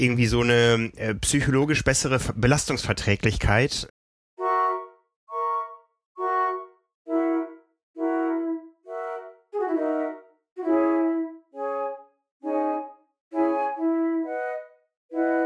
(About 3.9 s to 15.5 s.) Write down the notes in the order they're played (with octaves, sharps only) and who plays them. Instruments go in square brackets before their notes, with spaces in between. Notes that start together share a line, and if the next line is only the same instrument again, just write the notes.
[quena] F#4 [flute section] A#4 E5 A#5 C#6
[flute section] A#4 E5 A#5 C#6
[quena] F#4 [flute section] A#4 E5 A#5 C#6
[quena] E4 [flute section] F#4 A#4 E5
[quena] E4 [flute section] F#4 A#4 E5
[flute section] F#4 A#4 E5
[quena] G#4
F#4
E4
[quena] D#4 [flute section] F#4 A#4 E5
[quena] F#4
[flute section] C#4 G#4 C#5 G#5 [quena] E4
[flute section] C#4 G#4 C#5 G#5
[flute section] C#4 G#4 C#5 G#5 [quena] D#4
[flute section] C#4 G#4 C#5 G#5 [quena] E4
[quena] E4
[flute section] B4 D#5 F#5
[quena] E4 [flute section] B4 D#5 F#5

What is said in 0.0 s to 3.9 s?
irgendwie so eine äh, psychologisch bessere Belastungsverträglichkeit.